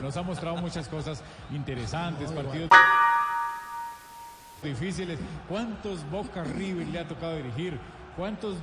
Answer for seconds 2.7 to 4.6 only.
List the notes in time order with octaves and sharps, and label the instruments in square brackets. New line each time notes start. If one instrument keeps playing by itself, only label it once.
[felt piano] A#5 D6 D#6 F#6 G#6 A#6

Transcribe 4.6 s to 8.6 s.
difíciles. ¿Cuántos Boca River le ha tocado dirigir? ¿Cuántos